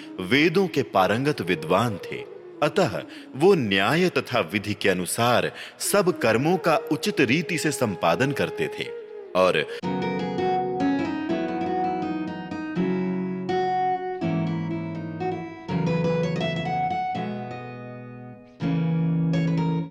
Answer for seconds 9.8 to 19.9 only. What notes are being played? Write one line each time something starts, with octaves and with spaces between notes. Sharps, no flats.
D#2 C#3 F#3 B3 A#4
A#4
G#4
F#4
C#4
E4
D#4
E2 D#3 F#3 B3 E4
E4
E4
F#4
E4
D#4
D#4
D#4
C#3 F#3 C#4 E4
F#4
G#2 E3 A#3 C#4 E4
E4
E4
D#4
F#4
E4
E2 C#3 F#3 A#4
B4
B4
C#5
D#5
E5
E5
F#5
F#5
B2 G#3 B3 E5
D#5
E2 C#3 E3 A#3 C#4
C#5
B4
A#4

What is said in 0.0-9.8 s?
वेदों के पारंगत विद्वान थे। अतः वो न्याय तथा विधि के अनुसार सब कर्मों का उचित रीति से संपादन करते थे और